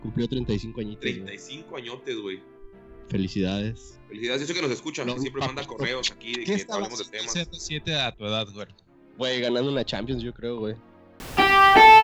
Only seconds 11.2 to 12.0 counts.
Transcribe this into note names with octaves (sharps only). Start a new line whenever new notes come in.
G4
A4